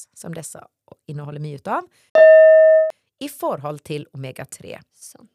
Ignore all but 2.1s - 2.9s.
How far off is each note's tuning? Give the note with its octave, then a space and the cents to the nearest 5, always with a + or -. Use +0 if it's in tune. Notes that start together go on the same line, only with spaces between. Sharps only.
D#5 +35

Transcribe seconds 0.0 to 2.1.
som dessa innehåller mycket av